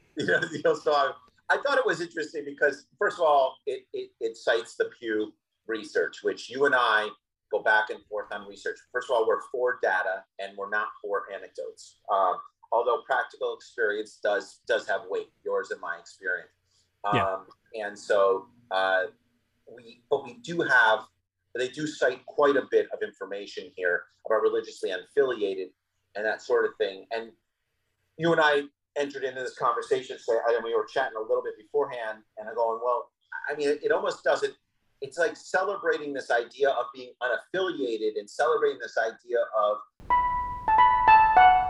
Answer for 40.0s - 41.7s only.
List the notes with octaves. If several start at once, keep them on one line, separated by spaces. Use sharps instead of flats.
B5
A5
B5
A5
F#5